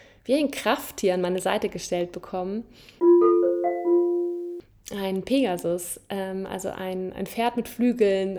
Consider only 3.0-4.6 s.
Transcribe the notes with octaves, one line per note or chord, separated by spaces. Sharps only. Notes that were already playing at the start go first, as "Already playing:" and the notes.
F4
A4
C5
F5
F4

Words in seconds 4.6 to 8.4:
Ein Pegasus, ähm, also ein, ein Pferd mit Flügeln.